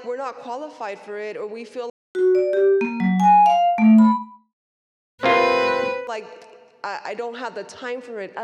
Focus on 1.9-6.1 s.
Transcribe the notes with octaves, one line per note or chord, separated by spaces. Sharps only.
F#4
D5
G4
A#3
F#3
G#5
F5
A3
B5
C3 A#3 C4 F4 B4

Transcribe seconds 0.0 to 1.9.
we're not qualified for it or we feel